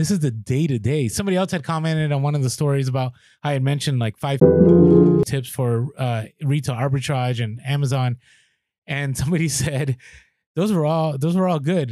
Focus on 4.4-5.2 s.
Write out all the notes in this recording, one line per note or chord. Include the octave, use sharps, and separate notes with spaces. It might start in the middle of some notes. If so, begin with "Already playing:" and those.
F2 G4 B4
F3
F4 G#4
D3
F4 G#4
D3
G#4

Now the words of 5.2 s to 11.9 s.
tips for uh, retail arbitrage and Amazon, and somebody said those were all those were all good.